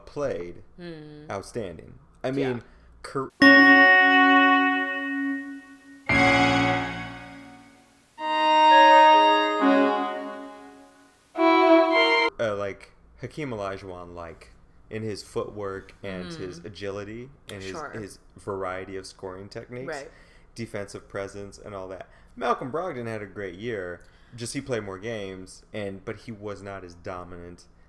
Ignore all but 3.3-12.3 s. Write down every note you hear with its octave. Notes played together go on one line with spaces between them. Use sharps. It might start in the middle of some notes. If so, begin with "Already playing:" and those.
C#4 F#4 A#6
A#1 C#4 F#5 G#6 C7 D7
D#4 A#5 C6
C#5
G#4
G#3 C#4 F#4
E4 F#4
A#4 C6